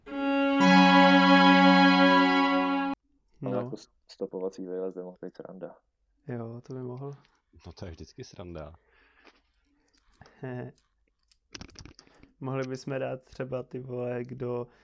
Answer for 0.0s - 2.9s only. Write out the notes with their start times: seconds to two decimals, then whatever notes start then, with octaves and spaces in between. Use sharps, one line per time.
0.11 C#4
0.60 F#3 G#5 B5 C#6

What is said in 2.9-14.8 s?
Ale no. jako stopovací výlet by mohl být sranda. Jo, to by mohl. No to je vždycky sranda. Mohli bychom dát třeba ty vole, kdo